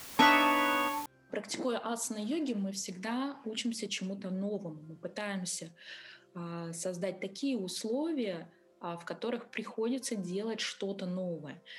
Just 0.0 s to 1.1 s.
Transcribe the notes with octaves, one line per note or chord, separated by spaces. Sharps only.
B3 D4 D#4 B4 C#5 E5 A5 C#6